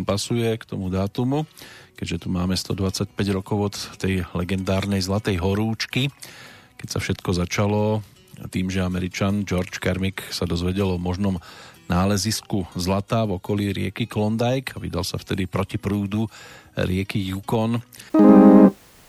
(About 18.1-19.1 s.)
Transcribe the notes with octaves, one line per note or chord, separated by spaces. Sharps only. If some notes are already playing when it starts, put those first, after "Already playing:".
G3 G#3 C4 D#4